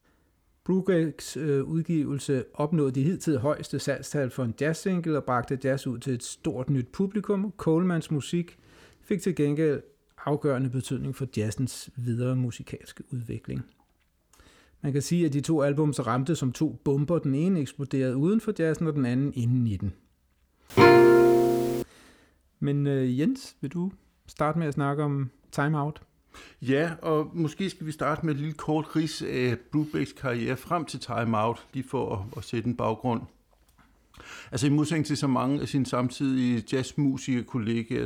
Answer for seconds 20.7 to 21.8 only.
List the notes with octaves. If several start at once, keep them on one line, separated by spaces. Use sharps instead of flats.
C3 A#3 F4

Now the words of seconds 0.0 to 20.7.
Brugeks øh, udgivelse opnåede de hidtil højeste salgstal for en jazzsingle og bragte jazz ud til et stort nyt publikum. Colemans musik fik til gengæld afgørende betydning for jazzens videre musikalske udvikling. Man kan sige, at de to albums ramte som to bomber. Den ene eksploderede uden for jazzen, og den anden inden i den.